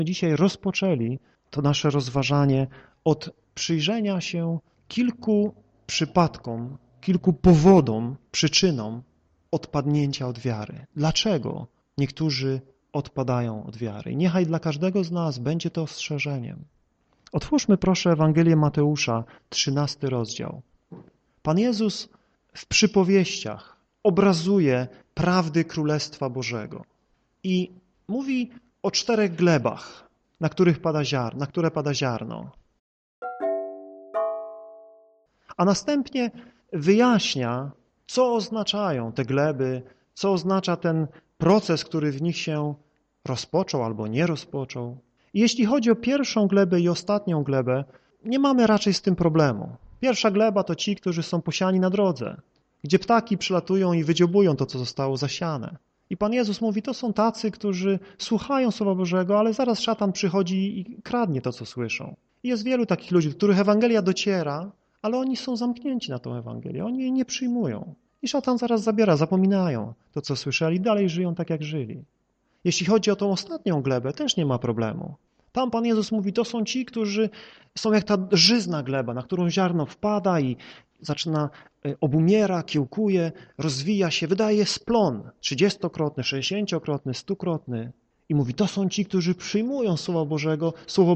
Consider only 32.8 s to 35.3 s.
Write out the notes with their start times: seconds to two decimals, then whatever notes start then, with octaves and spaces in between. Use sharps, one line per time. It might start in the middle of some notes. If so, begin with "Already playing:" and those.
33.22 B4 F#5
33.40 D4 G4 E5 G5
34.14 A4 E5 G#5 C6 C#6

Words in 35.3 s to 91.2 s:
a następnie wyjaśnia co oznaczają te gleby, co oznacza ten proces, który w nich się rozpoczął albo nie rozpoczął. Jeśli chodzi o pierwszą glebę i ostatnią glebę, nie mamy raczej z tym problemu. Pierwsza gleba to ci, którzy są posiani na drodze, gdzie ptaki przylatują i wydziobują to, co zostało zasiane. I Pan Jezus mówi, to są tacy, którzy słuchają Słowa Bożego, ale zaraz szatan przychodzi i kradnie to, co słyszą. I jest wielu takich ludzi, do których Ewangelia dociera, ale oni są zamknięci na tą Ewangelię, oni jej nie przyjmują. I szatan zaraz zabiera, zapominają to, co słyszeli, dalej żyją tak, jak żyli. Jeśli chodzi o tą ostatnią glebę, też nie ma problemu. Tam Pan Jezus mówi, to są ci, którzy są jak ta żyzna gleba, na którą ziarno wpada i zaczyna, e, obumiera, kiełkuje, rozwija się, wydaje splon trzydziestokrotny, sześćdziesięciokrotny, stukrotny. I mówi, to są ci, którzy przyjmują Słowo Bożego, Słowo